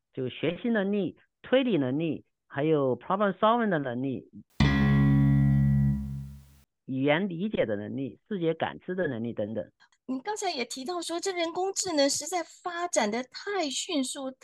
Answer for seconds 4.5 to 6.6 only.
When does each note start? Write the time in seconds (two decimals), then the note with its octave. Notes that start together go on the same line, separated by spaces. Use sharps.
4.60 C#2 C#3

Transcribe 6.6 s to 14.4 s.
语言理解的能力、视觉感知的能力等等。你刚才也提到说，这人工智能实在发展的太迅速。